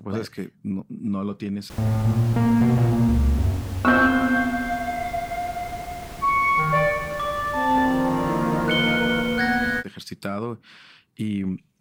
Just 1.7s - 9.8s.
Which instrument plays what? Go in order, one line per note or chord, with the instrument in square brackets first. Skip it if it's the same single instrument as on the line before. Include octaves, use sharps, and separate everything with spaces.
[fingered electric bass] A2
A#2
A#3
B2
A#2
A#3
C#2
F#2
[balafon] B3 [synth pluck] C4 E6 [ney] F5 [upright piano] C#6 G6
[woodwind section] C#6
D#3
D5
[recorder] D5 [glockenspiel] D6
[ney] C4 [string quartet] A5
[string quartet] D3 D#3 F3
[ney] A#3 [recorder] E4
[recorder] B4 [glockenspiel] F#6 C#7 G7
[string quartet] B3 [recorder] F#5 [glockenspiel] F#6 G#6 A#6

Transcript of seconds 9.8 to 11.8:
ejercitado y,